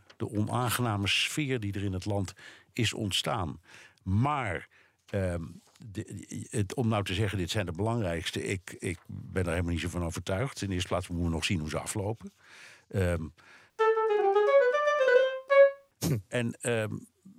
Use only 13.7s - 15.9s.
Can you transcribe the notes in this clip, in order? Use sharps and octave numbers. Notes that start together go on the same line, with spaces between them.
A4
A4
G#4
F#4
G4
G#4
C#5
B4
D5
D5
C5
B4
C5
C#5